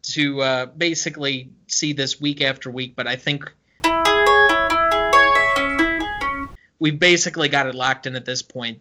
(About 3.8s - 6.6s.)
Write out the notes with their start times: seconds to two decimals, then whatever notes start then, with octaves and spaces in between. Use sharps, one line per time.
3.84 E4
4.05 G#4
4.26 C#5
4.49 E4
4.70 E4
4.92 G#4
5.13 C#5
5.35 E5
5.56 C#4
5.79 E4
6.00 G#4
6.21 C#4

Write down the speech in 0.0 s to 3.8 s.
to uh, basically see this week after week. But I think